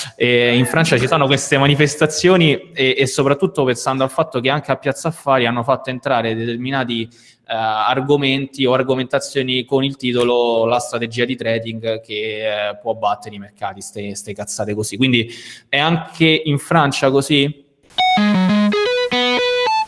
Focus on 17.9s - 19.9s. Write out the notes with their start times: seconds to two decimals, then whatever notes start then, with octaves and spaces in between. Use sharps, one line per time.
18.00 F#5
18.17 G#3
18.34 F#3
18.49 G#3
18.73 G#4
18.86 B4
19.12 B3
19.39 B4
19.67 A5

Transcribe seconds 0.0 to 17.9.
E in Francia ci sono queste manifestazioni e, e soprattutto pensando al fatto che anche a Piazza Affari hanno fatto entrare determinati eh, argomenti o argomentazioni con il titolo La strategia di trading che eh, può battere i mercati, ste, ste cazzate così. Quindi è anche in Francia così?